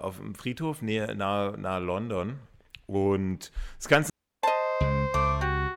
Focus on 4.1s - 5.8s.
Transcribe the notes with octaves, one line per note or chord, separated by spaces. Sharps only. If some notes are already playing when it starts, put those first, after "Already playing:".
C5 D#5 A5
C#2 C#3 G#3
C#2 A3 D6
F#4 G4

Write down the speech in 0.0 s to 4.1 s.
auf dem Friedhof nahe, nahe, nahe London. Und es ist ganz